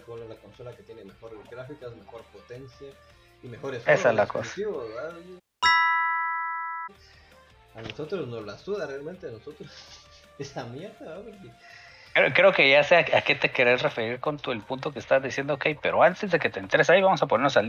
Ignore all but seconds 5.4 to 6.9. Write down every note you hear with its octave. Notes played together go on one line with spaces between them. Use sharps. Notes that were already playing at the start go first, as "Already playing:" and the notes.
B5 E6 G#6 B6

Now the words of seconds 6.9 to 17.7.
A nosotros nos la suda realmente, a nosotros esa mierda. Porque Creo, creo que ya sé a, a qué te querés referir con tu, el punto que estás diciendo, ok, pero antes de que te entres ahí, vamos a ponernos al